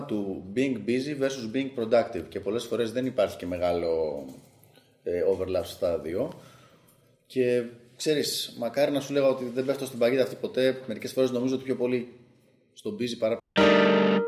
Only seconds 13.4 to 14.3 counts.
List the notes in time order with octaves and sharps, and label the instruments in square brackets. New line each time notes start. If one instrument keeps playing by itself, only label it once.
[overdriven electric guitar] G3 A3 [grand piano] D4 D#4 [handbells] A#4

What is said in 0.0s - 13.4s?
του being busy versus being productive και πολλές φορές δεν υπάρχει και μεγάλο ε, overlap στα δύο και ξέρεις, μακάρι να σου λέγα ότι δεν πέφτω στην παγίδα αυτή ποτέ, μερικές φορές νομίζω ότι πιο πολύ στο busy παρά